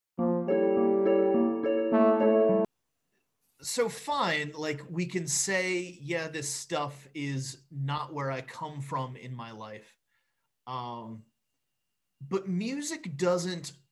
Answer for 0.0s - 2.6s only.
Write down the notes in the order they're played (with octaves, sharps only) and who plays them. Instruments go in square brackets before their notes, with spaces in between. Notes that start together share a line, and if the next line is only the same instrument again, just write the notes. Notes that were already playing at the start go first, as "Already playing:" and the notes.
[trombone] F3 [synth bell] A#3
[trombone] G3 [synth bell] E4 A4 C#5
[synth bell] A#3
E4 A4 C#5
A#3
E4 A4 C#5
[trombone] A3 [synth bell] A#3
[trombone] A3 [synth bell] E4 A4 C#5
[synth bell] G3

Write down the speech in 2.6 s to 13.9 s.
so fine like we can say yeah this stuff is not where i come from in my life. Um but music doesn't